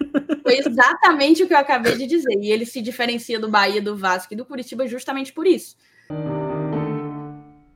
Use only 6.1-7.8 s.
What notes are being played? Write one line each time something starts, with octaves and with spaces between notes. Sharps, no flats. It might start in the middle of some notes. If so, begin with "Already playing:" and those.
Already playing: D#3 D4 D5
C3
D#3
D3 A3 A4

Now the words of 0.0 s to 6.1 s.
foi exatamente o que eu acabei de dizer. E ele se diferencia do Bahia, do Vasco e do Curitiba justamente por isso.